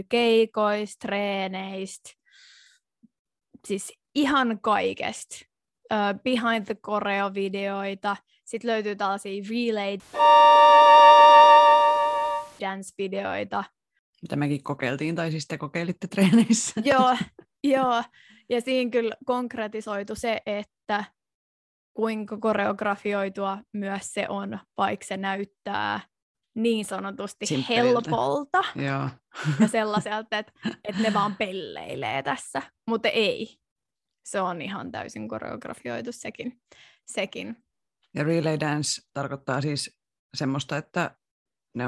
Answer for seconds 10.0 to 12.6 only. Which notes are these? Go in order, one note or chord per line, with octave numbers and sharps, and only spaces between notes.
D5 A#5